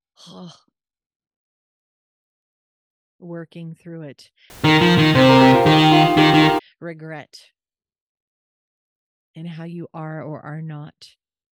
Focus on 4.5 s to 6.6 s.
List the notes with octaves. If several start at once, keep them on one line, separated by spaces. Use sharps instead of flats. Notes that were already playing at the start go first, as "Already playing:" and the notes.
D#3 A#4
F3
D#3
C3 C5
A#4
G4
F4
D#3 G4
F4
D#3 G4
D#3
A#4